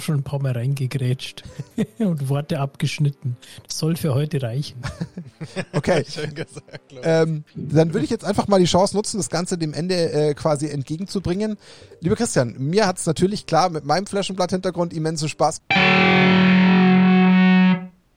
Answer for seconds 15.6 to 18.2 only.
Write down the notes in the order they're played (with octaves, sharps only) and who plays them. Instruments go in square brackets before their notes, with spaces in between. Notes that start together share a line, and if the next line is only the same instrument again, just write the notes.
[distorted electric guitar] F#3 G5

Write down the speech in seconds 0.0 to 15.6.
schon ein paar Mal reingegrätscht und Worte abgeschnitten. Das soll für heute reichen. Okay. Schön gesagt. Ähm, dann würde ich jetzt einfach mal die Chance nutzen, das Ganze dem Ende äh, quasi entgegenzubringen. Lieber Christian, mir hat es natürlich klar mit meinem Flaschenblatt-Hintergrund immensen Spaß